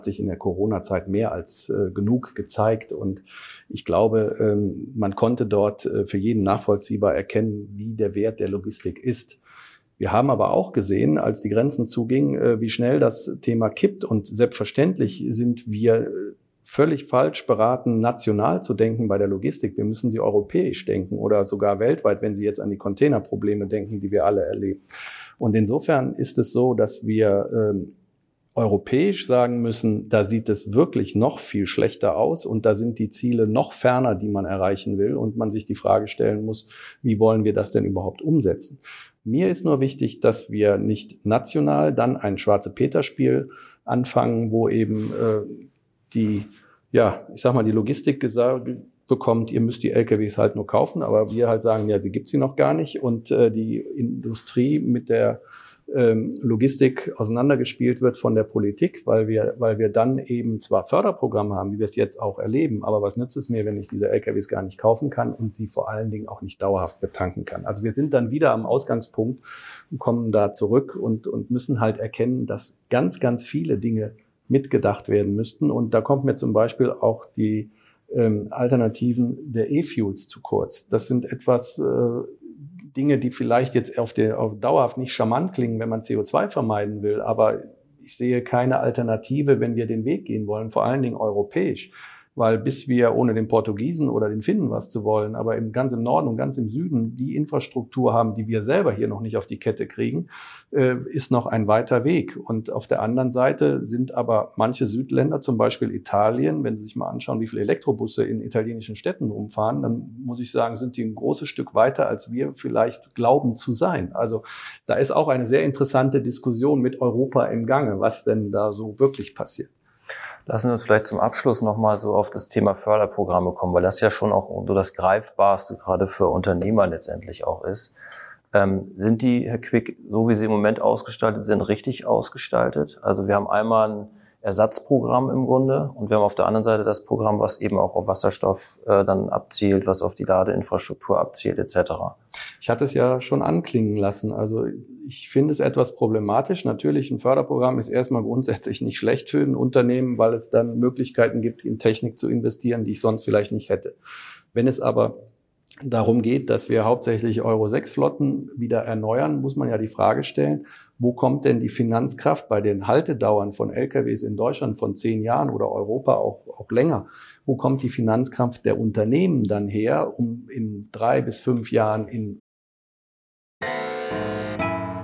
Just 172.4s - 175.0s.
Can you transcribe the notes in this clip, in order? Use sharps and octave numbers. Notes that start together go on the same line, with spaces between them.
A3 B3 F#4 C5 A#6
A#1 G#2
F#2 A2 E4 G#5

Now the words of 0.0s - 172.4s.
sich in der Corona-Zeit mehr als äh, genug gezeigt. Und ich glaube, ähm, man konnte dort äh, für jeden nachvollziehbar erkennen, wie der Wert der Logistik ist. Wir haben aber auch gesehen, als die Grenzen zugingen, äh, wie schnell das Thema kippt. Und selbstverständlich sind wir äh, völlig falsch beraten, national zu denken bei der Logistik. Wir müssen sie europäisch denken oder sogar weltweit, wenn Sie jetzt an die Containerprobleme denken, die wir alle erleben. Und insofern ist es so, dass wir ähm, europäisch sagen müssen, da sieht es wirklich noch viel schlechter aus und da sind die Ziele noch ferner, die man erreichen will und man sich die Frage stellen muss, wie wollen wir das denn überhaupt umsetzen? Mir ist nur wichtig, dass wir nicht national dann ein schwarze Peter-Spiel anfangen, wo eben äh, die, ja, ich sag mal, die Logistik gesagt bekommt, ihr müsst die LKWs halt nur kaufen, aber wir halt sagen, ja, die gibt's sie noch gar nicht und äh, die Industrie mit der ähm, Logistik auseinandergespielt wird von der Politik, weil wir, weil wir dann eben zwar Förderprogramme haben, wie wir es jetzt auch erleben, aber was nützt es mir, wenn ich diese LKWs gar nicht kaufen kann und sie vor allen Dingen auch nicht dauerhaft betanken kann? Also wir sind dann wieder am Ausgangspunkt und kommen da zurück und, und müssen halt erkennen, dass ganz, ganz viele Dinge mitgedacht werden müssten. Und da kommt mir zum Beispiel auch die ähm, Alternativen der E-Fuels zu kurz. Das sind etwas, äh, Dinge, die vielleicht jetzt auf der auf dauerhaft nicht charmant klingen, wenn man CO2 vermeiden will, aber ich sehe keine Alternative, wenn wir den Weg gehen wollen, vor allen Dingen europäisch weil bis wir ohne den Portugiesen oder den Finnen was zu wollen, aber im, ganz im Norden und ganz im Süden die Infrastruktur haben, die wir selber hier noch nicht auf die Kette kriegen, äh, ist noch ein weiter Weg. Und auf der anderen Seite sind aber manche Südländer, zum Beispiel Italien, wenn Sie sich mal anschauen, wie viele Elektrobusse in italienischen Städten rumfahren, dann muss ich sagen, sind die ein großes Stück weiter, als wir vielleicht glauben zu sein. Also da ist auch eine sehr interessante Diskussion mit Europa im Gange, was denn da so wirklich passiert. Lassen wir uns vielleicht zum Abschluss nochmal so auf das Thema Förderprogramme kommen, weil das ja schon auch so das Greifbarste gerade für Unternehmer letztendlich auch ist. Ähm, sind die, Herr Quick, so wie sie im Moment ausgestaltet sind, richtig ausgestaltet? Also wir haben einmal ein Ersatzprogramm im Grunde und wir haben auf der anderen Seite das Programm, was eben auch auf Wasserstoff äh, dann abzielt, was auf die Ladeinfrastruktur abzielt etc. Ich hatte es ja schon anklingen lassen. Also ich finde es etwas problematisch. Natürlich, ein Förderprogramm ist erstmal grundsätzlich nicht schlecht für ein Unternehmen, weil es dann Möglichkeiten gibt, in Technik zu investieren, die ich sonst vielleicht nicht hätte. Wenn es aber darum geht, dass wir hauptsächlich Euro 6 Flotten wieder erneuern, muss man ja die Frage stellen, wo kommt denn die Finanzkraft bei den Haltedauern von LKWs in Deutschland von zehn Jahren oder Europa auch, auch länger? Wo kommt die Finanzkraft der Unternehmen dann her, um in drei bis fünf Jahren in